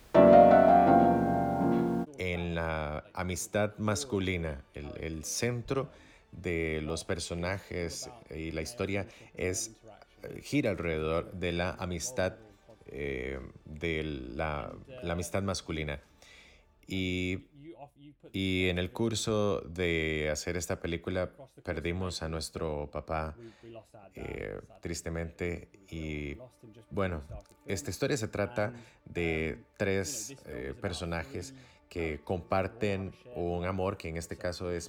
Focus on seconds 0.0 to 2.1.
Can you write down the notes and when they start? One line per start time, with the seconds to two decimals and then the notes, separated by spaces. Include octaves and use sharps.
0.14 E2 C#3 F#3 A#3 C#4 D5 E5
0.33 D#5 F5
0.51 E5 F#5
0.68 F5 G5
0.86 E2 C3 F3 A#3 C#4 F5 G5
1.59 C#3 F3 A#3 C#4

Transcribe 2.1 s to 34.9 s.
en la amistad masculina. El, el centro de los personajes y la historia es gira alrededor de la amistad eh, de la, amistad masculina. Y, y, en el curso de hacer esta película perdimos a nuestro papá eh, tristemente y bueno, esta historia se trata de tres personajes que comparten un amor que en este caso es